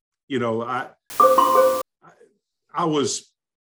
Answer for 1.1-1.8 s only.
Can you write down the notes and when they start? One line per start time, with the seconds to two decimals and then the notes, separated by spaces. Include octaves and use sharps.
1.20 G#4 C5 D6
1.38 F4 C6
1.55 G#4 C5